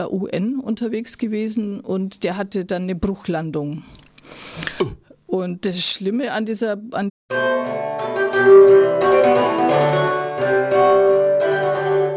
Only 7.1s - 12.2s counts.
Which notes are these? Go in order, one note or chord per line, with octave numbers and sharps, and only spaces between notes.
B2 A3 C5
D3 A3
B2 A3 A4
G4
B2 G3 G4
C3 E3 G3
B2 G3 F#4
C4
B3
A2 E3 A3 B3
A3
B3
D3 F#3 A3 C4
D4
F#4
D3 A3
C3 G3
C3 E3 G3 F#4
D3 G3
D3 G3 E4
G4
F#4
D3 F#3 A3 G4